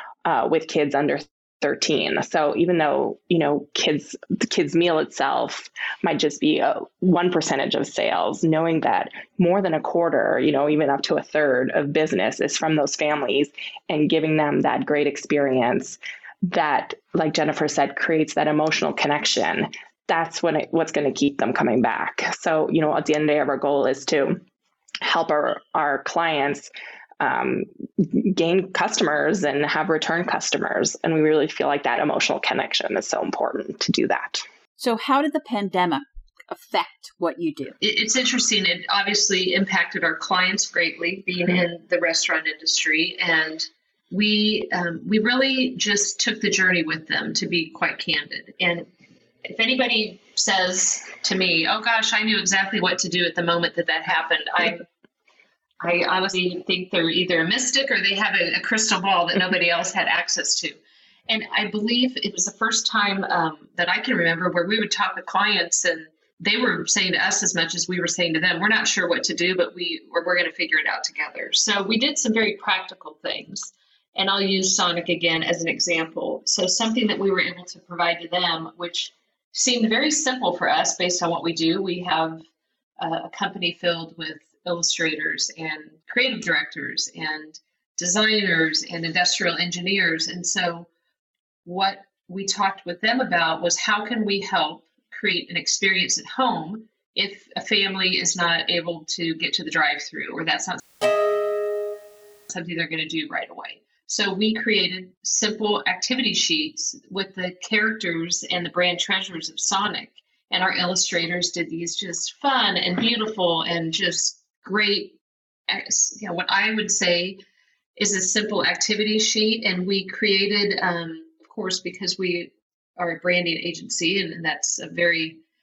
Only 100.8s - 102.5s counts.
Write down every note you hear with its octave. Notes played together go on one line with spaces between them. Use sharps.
G#4 D#5 E5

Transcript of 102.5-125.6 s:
something they're going to do right away. So we created simple activity sheets with the characters and the brand treasures of Sonic. And our illustrators did these just fun and beautiful and just great, know, what I would say is a simple activity sheet. And we created, um, of course, because we are a branding agency and that's a very